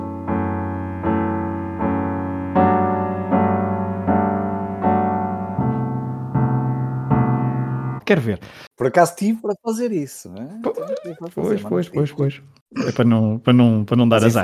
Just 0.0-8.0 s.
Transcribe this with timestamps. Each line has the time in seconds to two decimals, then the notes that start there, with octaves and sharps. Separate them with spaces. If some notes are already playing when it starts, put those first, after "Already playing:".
Already playing: F#2 E3 A3
0.27 F#2 E3 A3
1.03 F#2 E3 A3
1.79 F#2 E3 A3
2.55 G2 F#3 A3 D4 F#4
3.31 G2 F#3 A3 D4 F#4
4.07 G2 F#3 A3 D4 F#4
4.82 G2 F#3 A3 D4 F#4
5.58 C2 B2 A3
6.35 C2 B2 A3
7.10 C2 B2 A3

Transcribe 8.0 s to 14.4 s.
Quero ver. Por acaso tive para fazer isso, não é? Pois, pois, pois, pois. É para não, para não, para não dar mas azar.